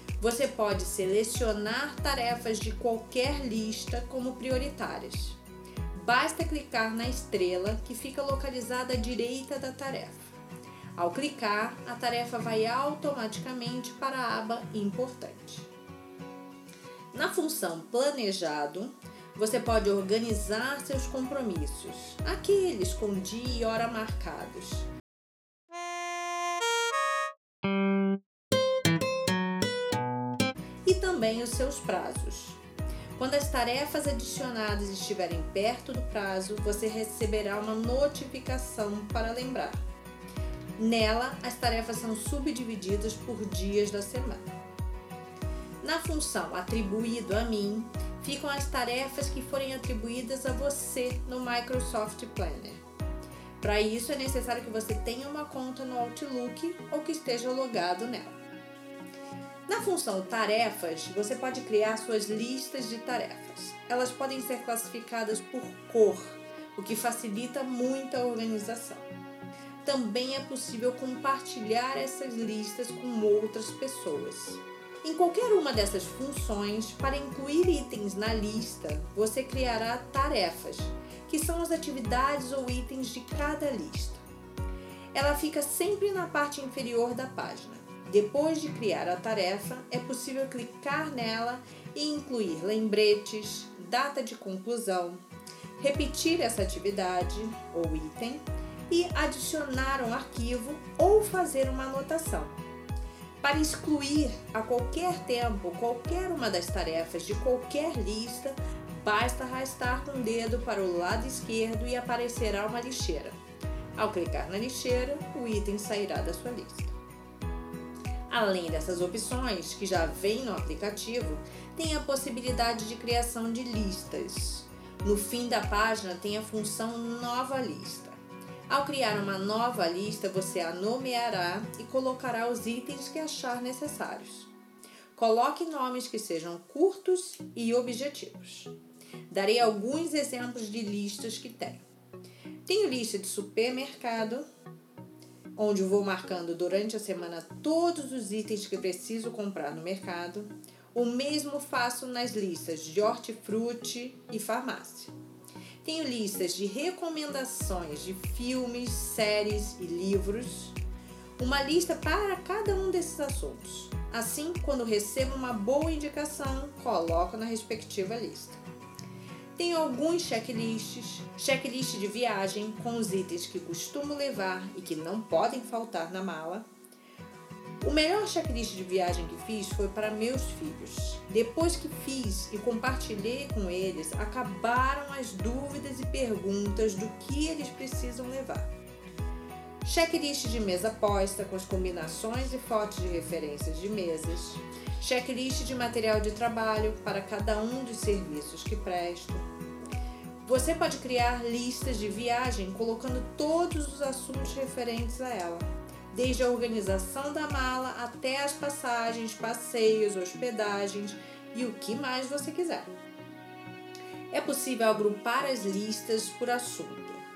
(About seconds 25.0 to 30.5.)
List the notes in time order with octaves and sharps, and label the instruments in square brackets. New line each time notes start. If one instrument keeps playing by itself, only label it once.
[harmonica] F4
A#4
C#5 D#5
[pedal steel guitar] G3
[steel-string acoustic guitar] C5
E3
C5
F#3
B4
B2
C4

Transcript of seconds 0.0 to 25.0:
você pode selecionar tarefas de qualquer lista como prioritárias. Basta clicar na estrela que fica localizada à direita da tarefa. Ao clicar, a tarefa vai automaticamente para a aba Importante. Na função Planejado, você pode organizar seus compromissos, aqueles com dia e hora marcados,